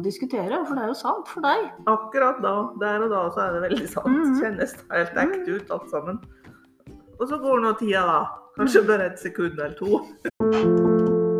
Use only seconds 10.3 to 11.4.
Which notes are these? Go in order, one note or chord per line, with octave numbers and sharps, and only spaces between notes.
A3
F3
A3
A3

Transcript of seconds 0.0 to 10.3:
å diskutere, for det er jo sant for deg. Akkurat da, der og da, så er det veldig sant. Mhm. Kjennes helt ekte ut alt sammen. Og så går nå tida, da. Kanskje bare et sekund eller to.